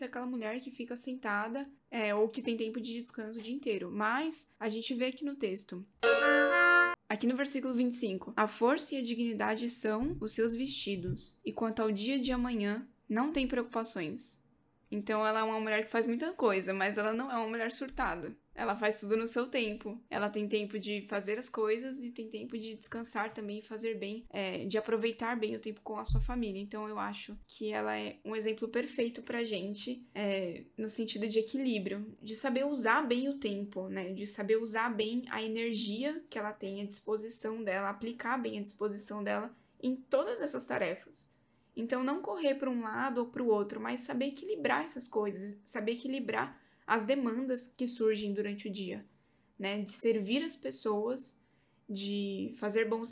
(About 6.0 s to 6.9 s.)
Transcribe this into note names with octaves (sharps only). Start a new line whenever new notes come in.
A#3 C#5
D4
F4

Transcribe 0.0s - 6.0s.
aquela mulher que fica sentada é, ou que tem tempo de descanso o dia inteiro. Mas a gente vê aqui no texto